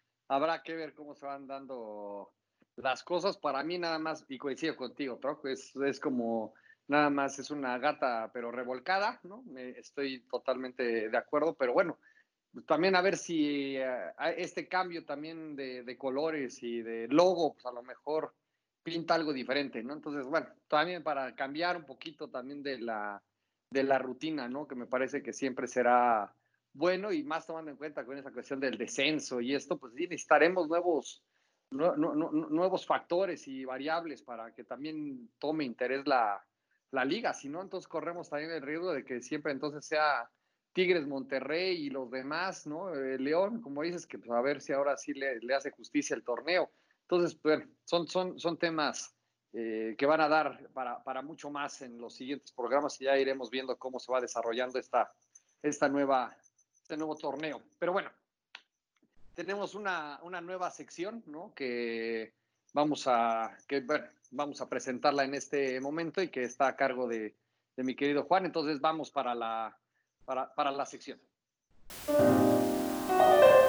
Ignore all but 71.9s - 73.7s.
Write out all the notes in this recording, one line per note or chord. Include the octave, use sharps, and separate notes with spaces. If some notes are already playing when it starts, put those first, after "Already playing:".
D4
A#2 G3 C4 D#4
F#4
D#5
D5
C5